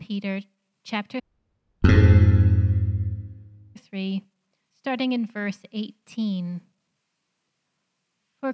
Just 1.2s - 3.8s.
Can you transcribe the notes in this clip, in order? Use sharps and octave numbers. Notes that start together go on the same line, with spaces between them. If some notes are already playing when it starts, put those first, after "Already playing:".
F2 G#2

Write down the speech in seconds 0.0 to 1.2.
Peter chapter